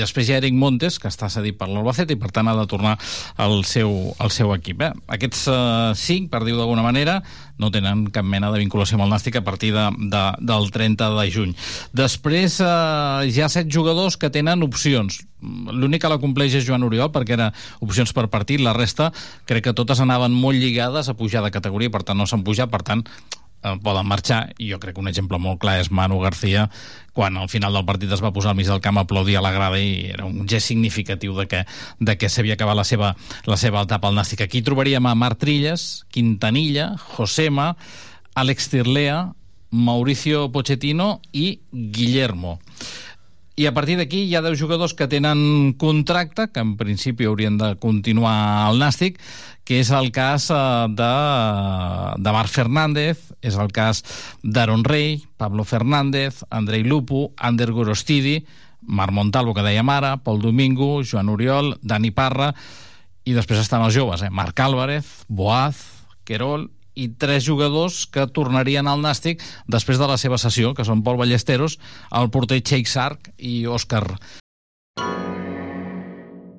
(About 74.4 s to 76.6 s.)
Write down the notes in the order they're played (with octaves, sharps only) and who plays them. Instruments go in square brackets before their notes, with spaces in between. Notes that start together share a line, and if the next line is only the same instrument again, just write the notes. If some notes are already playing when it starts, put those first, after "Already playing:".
[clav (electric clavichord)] A#1 B3 [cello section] F#2 C#3 F#3 [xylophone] B5 C#6 F6